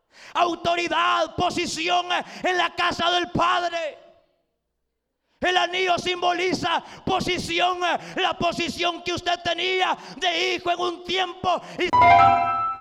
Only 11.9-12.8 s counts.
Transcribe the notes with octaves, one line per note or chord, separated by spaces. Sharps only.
B5
F5
G5
E6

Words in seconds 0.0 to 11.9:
autoridad, posición en la casa del Padre. El anillo simboliza posición, la posición que usted tenía de hijo en un tiempo y